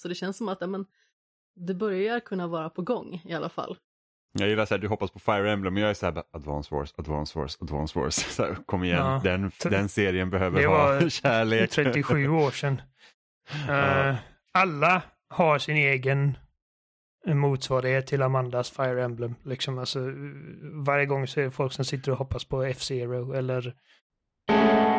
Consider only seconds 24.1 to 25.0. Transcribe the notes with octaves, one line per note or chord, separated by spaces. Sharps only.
G#3 A3 C#4 D#5 F#5 A5